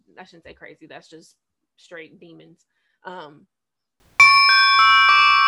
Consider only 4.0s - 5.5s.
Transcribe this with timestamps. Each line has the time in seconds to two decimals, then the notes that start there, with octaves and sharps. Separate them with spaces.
4.20 C#6 D7
4.49 G6
4.79 E6
5.09 D6